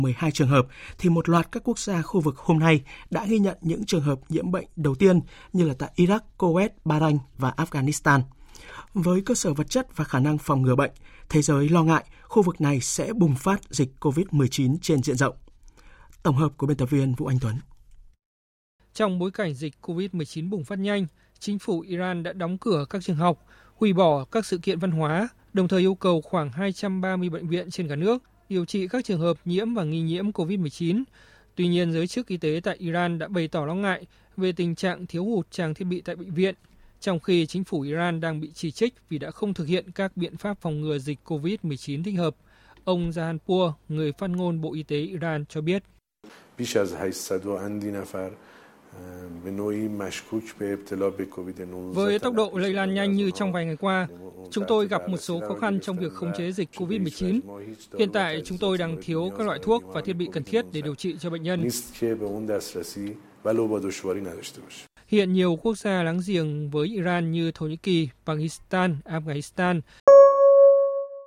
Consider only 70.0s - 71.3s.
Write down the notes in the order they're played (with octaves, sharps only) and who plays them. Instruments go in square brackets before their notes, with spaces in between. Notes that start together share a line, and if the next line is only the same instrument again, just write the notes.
[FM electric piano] C#5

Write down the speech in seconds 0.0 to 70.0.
12 trường hợp, thì một loạt các quốc gia khu vực hôm nay đã ghi nhận những trường hợp nhiễm bệnh đầu tiên như là tại Iraq, Kuwait, Bahrain và Afghanistan. Với cơ sở vật chất và khả năng phòng ngừa bệnh, thế giới lo ngại khu vực này sẽ bùng phát dịch COVID-19 trên diện rộng. Tổng hợp của biên tập viên Vũ Anh Tuấn. Trong bối cảnh dịch COVID-19 bùng phát nhanh, chính phủ Iran đã đóng cửa các trường học, hủy bỏ các sự kiện văn hóa, đồng thời yêu cầu khoảng 230 bệnh viện trên cả nước điều trị các trường hợp nhiễm và nghi nhiễm COVID-19. Tuy nhiên, giới chức y tế tại Iran đã bày tỏ lo ngại về tình trạng thiếu hụt trang thiết bị tại bệnh viện, trong khi chính phủ Iran đang bị chỉ trích vì đã không thực hiện các biện pháp phòng ngừa dịch COVID-19 thích hợp. Ông Jahanpour, người phát ngôn Bộ Y tế Iran cho biết. Với tốc độ lây lan nhanh như trong vài ngày qua, chúng tôi gặp một số khó khăn trong việc khống chế dịch COVID-19. Hiện tại, chúng tôi đang thiếu các loại thuốc và thiết bị cần thiết để điều trị cho bệnh nhân. Hiện nhiều quốc gia láng giềng với Iran như Thổ Nhĩ Kỳ, Pakistan, Afghanistan